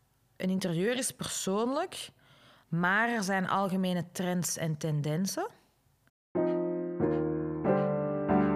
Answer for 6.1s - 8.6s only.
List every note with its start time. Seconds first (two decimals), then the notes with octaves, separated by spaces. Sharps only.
6.35 F3 C4 D#4
7.00 D#2 D#3 A#3 F4
7.64 D3 G3 D4 G4 C5
8.28 D2 D3 G3